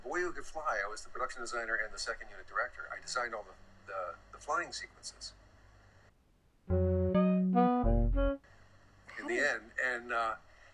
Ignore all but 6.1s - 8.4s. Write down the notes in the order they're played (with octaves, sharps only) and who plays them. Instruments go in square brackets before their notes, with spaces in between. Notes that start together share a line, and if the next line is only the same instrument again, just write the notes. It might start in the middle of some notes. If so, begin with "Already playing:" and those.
[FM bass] F2 [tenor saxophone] F#3
[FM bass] F#3 [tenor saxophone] D#5
[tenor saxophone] B3
[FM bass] F1 [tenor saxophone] A#2
[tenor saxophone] C#4